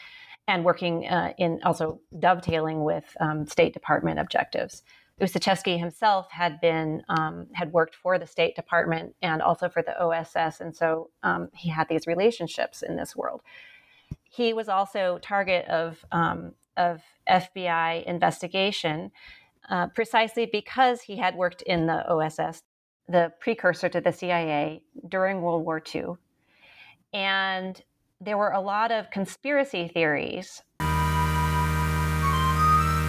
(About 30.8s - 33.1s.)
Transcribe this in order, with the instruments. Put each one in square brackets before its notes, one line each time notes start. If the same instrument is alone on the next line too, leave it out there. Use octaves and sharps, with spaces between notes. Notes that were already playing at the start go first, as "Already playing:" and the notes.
Already playing: [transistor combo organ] D#2 D#3 G3 [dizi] B5
[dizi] C#6
C6
D#6
E6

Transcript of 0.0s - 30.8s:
and working uh, in also dovetailing with um, State Department objectives. Ussachevsky himself had been um, had worked for the State Department and also for the OSS, and so um, he had these relationships in this world. He was also target of um, of FBI investigation uh, precisely because he had worked in the OSS, the precursor to the CIA, during World War II, and there were a lot of conspiracy theories